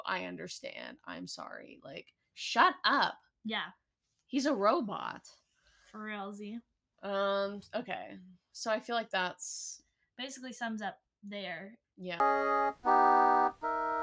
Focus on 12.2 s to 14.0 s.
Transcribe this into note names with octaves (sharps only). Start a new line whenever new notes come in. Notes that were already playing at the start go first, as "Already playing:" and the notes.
Already playing: C#4 G#4 D#5
B3 D#4 G4
D#4 A#4 E5